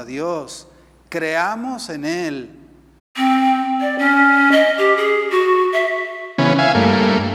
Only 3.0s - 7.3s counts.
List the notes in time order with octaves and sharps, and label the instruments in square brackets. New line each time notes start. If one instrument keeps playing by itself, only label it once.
[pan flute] C4
D5
C#4
D#5
G4
G#4
F#4
E5
[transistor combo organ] C#3 E3 B3 C#4
E5 F5 G#5
G2 A3 A#3